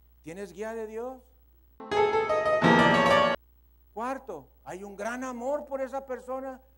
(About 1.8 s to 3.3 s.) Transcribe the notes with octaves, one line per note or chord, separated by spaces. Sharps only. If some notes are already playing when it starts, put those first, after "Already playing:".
Already playing: A3 C4
G#4
A4
A4
D#5
D#5
E2 C3 F3 A#3
D5
C#5
C#5
D5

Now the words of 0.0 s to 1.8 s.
¿tienes guía de Dios?